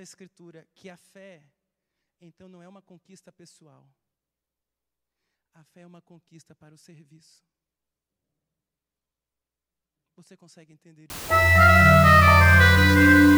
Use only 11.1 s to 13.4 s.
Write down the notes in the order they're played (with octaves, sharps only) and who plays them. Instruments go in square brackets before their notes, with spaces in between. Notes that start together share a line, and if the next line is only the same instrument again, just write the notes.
[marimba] F2 [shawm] E5
[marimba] F#3 [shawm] F5
[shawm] E5
[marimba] D3
[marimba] F2 [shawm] D#5
[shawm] D5
[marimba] F2
[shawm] C5
[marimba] F#3
[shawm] B4
[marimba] D4 [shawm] B4
[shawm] C5
[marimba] D4
[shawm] C5
B4